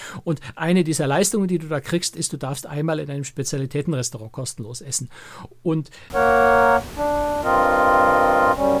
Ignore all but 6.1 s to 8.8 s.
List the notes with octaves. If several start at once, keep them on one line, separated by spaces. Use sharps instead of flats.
A#3 A#4 C#5 F#5
D4
G2 C4 F4 A#4 D#5
F#2 G3 C#4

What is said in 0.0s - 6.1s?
Und eine dieser Leistungen, die du da kriegst, ist, du darfst einmal in einem Spezialitätenrestaurant kostenlos essen. Und